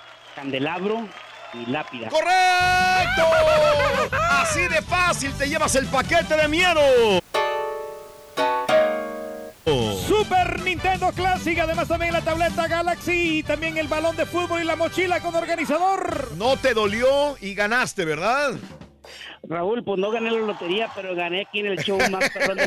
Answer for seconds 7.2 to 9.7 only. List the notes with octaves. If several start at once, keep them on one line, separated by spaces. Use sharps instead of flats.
F#4 G#4 A4 D5 D#5
C#4 F#4 B4 D#5 A5
G#3 A#3 D#4 C#5 D#5 F#5